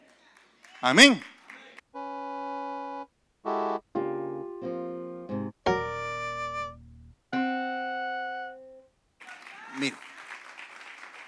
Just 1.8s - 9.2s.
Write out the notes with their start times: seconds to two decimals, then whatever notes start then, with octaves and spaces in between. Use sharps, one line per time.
1.95 C#4 B4
3.45 G#3 E4 F#4 G4 A4
3.95 C#3 A#3 D4 F4 G4
4.61 F3 A#3 C4
5.29 G#2 C3
5.66 D#1 F#3 A#3 A#4 D5
7.33 C4 F#5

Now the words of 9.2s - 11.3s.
Mira